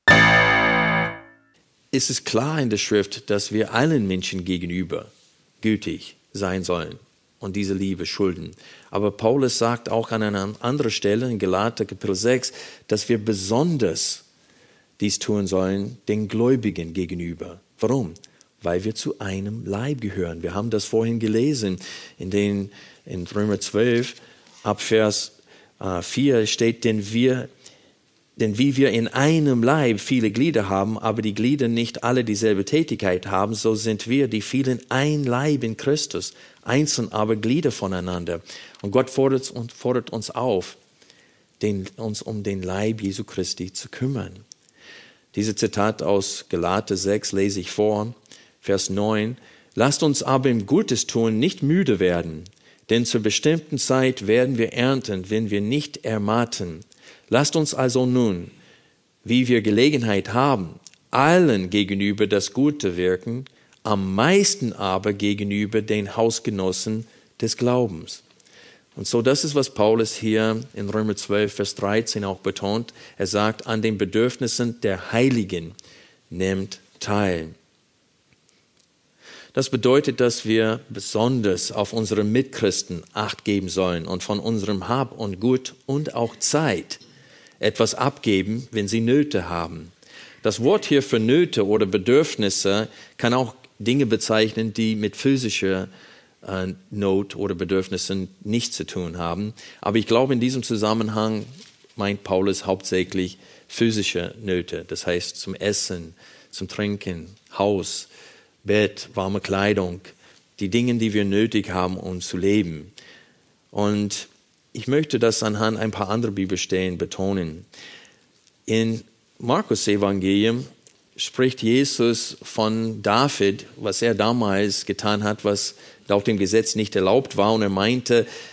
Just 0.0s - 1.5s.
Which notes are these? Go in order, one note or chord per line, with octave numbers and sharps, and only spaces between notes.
A1 A6